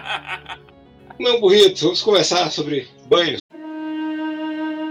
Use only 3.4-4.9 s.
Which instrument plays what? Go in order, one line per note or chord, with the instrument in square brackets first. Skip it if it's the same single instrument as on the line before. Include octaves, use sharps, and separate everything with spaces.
[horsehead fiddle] D#4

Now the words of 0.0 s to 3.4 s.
Comer um burrito, vamos conversar sobre banhos.